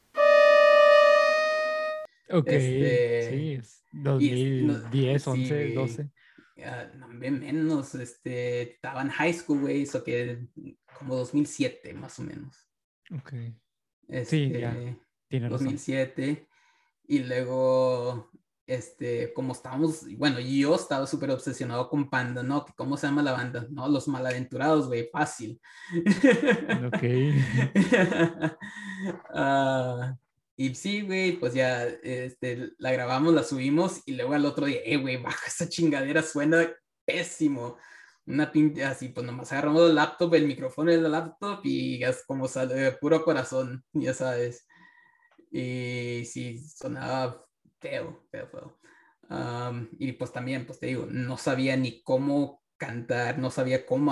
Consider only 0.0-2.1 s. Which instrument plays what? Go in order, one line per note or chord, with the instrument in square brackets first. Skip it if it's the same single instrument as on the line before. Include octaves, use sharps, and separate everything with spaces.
[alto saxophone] D5 [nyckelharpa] D#5